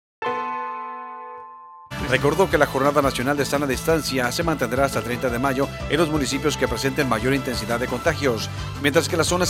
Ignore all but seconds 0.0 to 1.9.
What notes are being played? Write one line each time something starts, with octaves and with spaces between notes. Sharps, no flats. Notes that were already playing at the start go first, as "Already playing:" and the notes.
B3 A4 A5 C6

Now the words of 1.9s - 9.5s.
Recordó que la Jornada Nacional de Sana Distancia se mantendrá hasta el 30 de mayo en los municipios que presenten mayor intensidad de contagios, mientras que las zonas